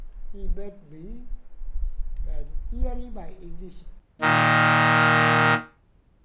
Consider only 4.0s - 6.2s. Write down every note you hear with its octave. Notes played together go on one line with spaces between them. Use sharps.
A#2 D#3